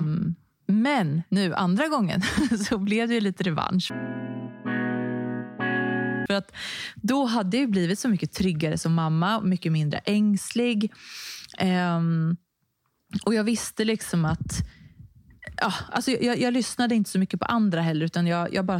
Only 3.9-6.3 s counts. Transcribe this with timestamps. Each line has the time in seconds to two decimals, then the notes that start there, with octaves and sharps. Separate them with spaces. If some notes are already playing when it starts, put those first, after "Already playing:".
Already playing: B2 G#3 C4 E4
4.65 B2 G#3 B3 D#4 F#4
5.59 B2 G#3 C#4 F#4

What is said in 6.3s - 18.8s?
För att då hade jag blivit så mycket tryggare som mamma, mycket mindre ängslig. Ehm, och jag visste liksom att Ja, alltså jag, jag lyssnade inte så mycket på andra heller, utan jag, jag bara